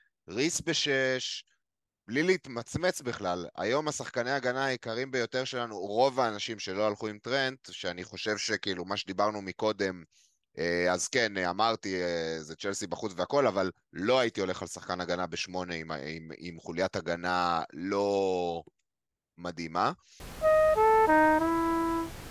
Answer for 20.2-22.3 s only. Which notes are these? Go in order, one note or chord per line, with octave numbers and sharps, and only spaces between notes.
D#5
A4
D#4
E4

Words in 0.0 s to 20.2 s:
ריס בשש, בלי להתמצמץ בכלל. היום השחקני ההגנה היקרים ביותר שלנו, רוב האנשים שלא הלכו עם טרנט, שאני חושב שכאילו מה שדיברנו מקודם, אה, אז כן, אמרתי, אה, זה צ'לסי בחוץ והכל, אבל לא הייתי הולך על שחקן הגנה בשמונה עם, עם, עם חוליית הגנה לא מדהימה.